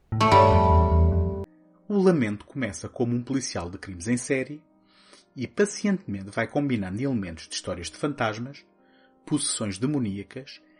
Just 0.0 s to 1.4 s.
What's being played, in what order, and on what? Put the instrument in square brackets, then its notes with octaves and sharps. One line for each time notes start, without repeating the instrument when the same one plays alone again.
[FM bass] A2
[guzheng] A3
[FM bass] G2 [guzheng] G3
[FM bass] F2
E2
E2
F2